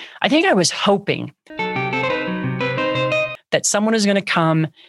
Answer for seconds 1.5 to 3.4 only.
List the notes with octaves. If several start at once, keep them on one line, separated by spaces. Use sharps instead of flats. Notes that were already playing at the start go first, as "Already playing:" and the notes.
Already playing: D#4
F#3 A4
C3 G4
C4 A4
C5
D#4 B4
F#3
C3
C4 B4
D#4 C5
C3 C5
D#5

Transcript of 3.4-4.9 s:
that someone was going to come